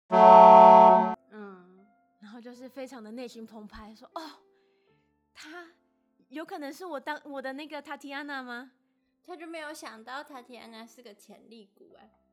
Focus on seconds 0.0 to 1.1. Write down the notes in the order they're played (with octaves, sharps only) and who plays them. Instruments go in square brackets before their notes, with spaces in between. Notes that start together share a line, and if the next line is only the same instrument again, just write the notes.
[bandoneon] F#3 A3